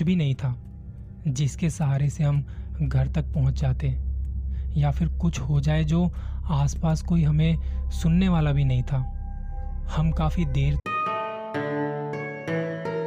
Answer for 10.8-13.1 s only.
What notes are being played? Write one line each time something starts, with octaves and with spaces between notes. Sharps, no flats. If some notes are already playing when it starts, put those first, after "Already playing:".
D#5
A3
D3
C#5
E3
A#4